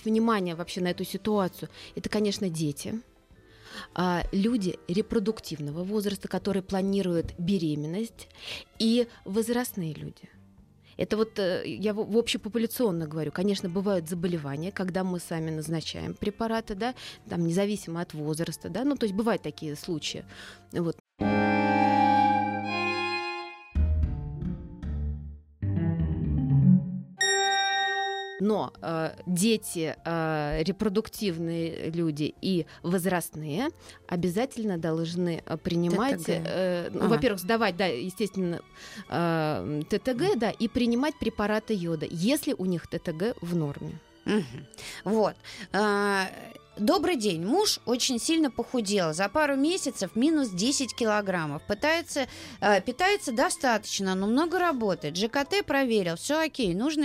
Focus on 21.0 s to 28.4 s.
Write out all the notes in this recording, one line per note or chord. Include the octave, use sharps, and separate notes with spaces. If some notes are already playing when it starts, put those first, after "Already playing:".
G#2 C#4 D4 G5
F4 G#5
D#2
D3
F3 D4
D2
G2
E3
D#2
G1
D2
C4
C#3
F#3
G4 A#6